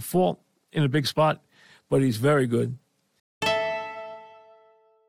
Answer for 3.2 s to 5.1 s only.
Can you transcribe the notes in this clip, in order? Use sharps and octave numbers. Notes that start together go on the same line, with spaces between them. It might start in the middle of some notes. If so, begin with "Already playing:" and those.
A4 E5